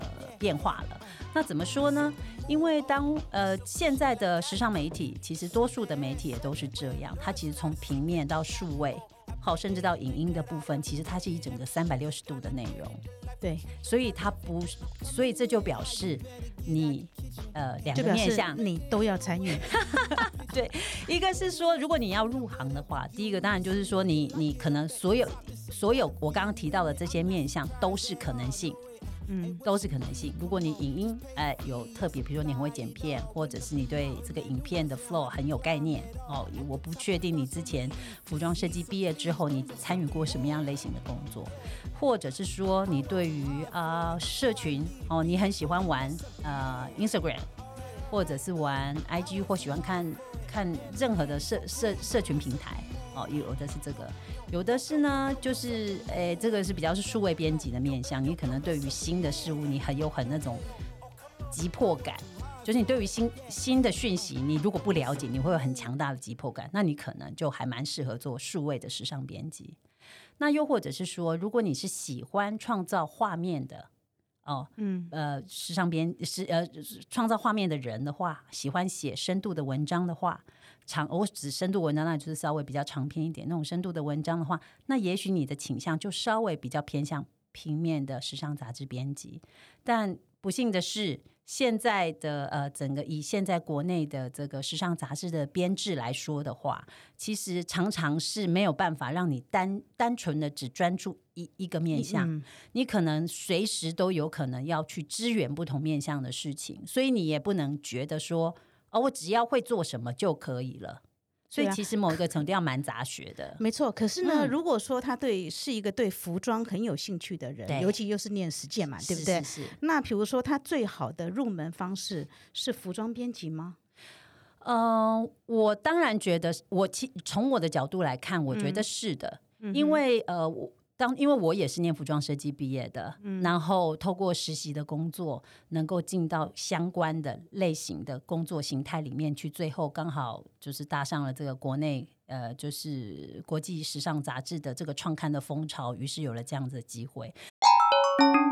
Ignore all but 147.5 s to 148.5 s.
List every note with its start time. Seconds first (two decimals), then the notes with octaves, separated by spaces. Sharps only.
147.62 G5 G#5 A#5 B5
147.80 E6
147.92 C#5
148.04 C#6
148.19 C#4 A5
148.34 D4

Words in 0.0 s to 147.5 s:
变化了。那怎么说呢？因为当呃现在的时尚媒体，其实多数的媒体也都是这样，它其实从平面到数位，好甚至到影音的部分，其实它是一整个三百六十度的内容。对，所以它不，所以这就表示你呃两个面向你都要参与。对，一个是说，如果你要入行的话，第一个当然就是说，你你可能所有所有我刚刚提到的这些面向都是可能性。嗯，都是可能性。如果你影音哎有特别，比如说你很会剪片，或者是你对这个影片的 flow 很有概念哦，我不确定你之前 服装设计毕业之后你参与过什么样类型的工作，或者是说你对于啊社群哦，你很喜欢玩呃 Instagram，或者是玩 IG 或喜欢看 看任何的社社社群平台哦，有的是这个。有的是呢，就是诶，这个是比较是数位编辑的面向，你可能对于新的事物，你很有很那种急迫感，就是你对于新新的讯息，你如果不了解，你会有很强大的急迫感，那你可能就还蛮适合做数位的时尚编辑。那又或者是说，如果你是喜欢创造画面的。哦，嗯，呃，时尚编是呃创造画面的人的话，喜欢写深度的文章的话，长我指深度文章，那就是稍微比较长篇一点那种深度的文章的话，那也许你的倾向就稍微比较偏向平面的时尚杂志编辑，但。不幸的是，现在的呃，整个以现在国内的这个时尚杂志的编制来说的话，其实常常是没有办法让你单单纯的只专注一一个面向，你可能随时都有可能要去支援不同面向的事情，所以你也不能觉得说，哦，我只要会做什么就可以了。所以其实某一个程度要蛮杂学的， 没错。可是呢，如果说他对是一个对服装很有兴趣的人，尤其又是念实践嘛，对不对？是。那比如说，他最好的入门方式是服装编辑吗？呃，我当然觉得，我其从我的角度来看，我觉得是的，因为呃，我。当因为我也是念服装设计毕业的，然后透过实习的工作，能够进到相关的类型的工作形态里面去，最后刚好就是搭上了这个国内呃，就是国际时尚杂志的这个创刊的风潮，于是有了这样子的机会。